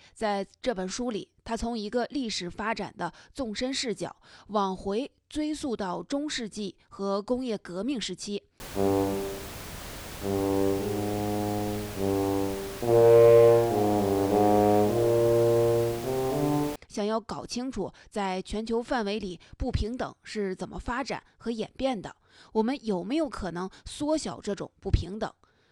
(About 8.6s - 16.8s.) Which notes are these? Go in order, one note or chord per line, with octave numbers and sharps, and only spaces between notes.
G2
G2
G#2
G2
A#2
G#2
G2
G#2
A#2
C3
D3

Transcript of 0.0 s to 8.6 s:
在这本书里，他从一个历史发展的纵深视角，往回追溯到中世纪和工业革命时期。